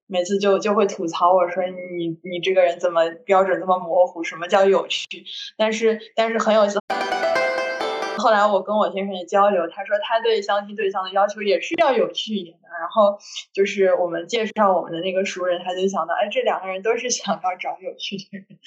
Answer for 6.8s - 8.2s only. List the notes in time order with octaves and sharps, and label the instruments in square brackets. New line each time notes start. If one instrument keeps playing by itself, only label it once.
[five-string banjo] G3 B3 D4 G5
G5
F#5
E5
C5
C5
G3 C4 A4
G4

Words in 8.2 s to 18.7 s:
后来我跟我先生也交流，他说他对相亲对象的要求也是要有趣一点的。然后就是我们介绍我们的那个熟人，他就想到，哎，这两个人都是想要找有趣的人，